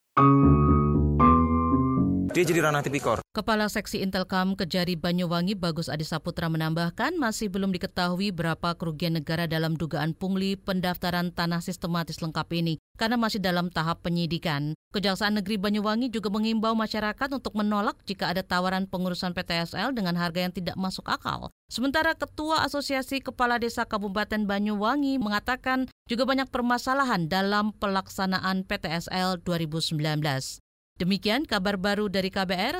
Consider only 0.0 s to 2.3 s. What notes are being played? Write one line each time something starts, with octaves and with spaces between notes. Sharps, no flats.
C#3 C#6 D#6
D2
D2
D2
E2 C6 D6
E2
C3
F#1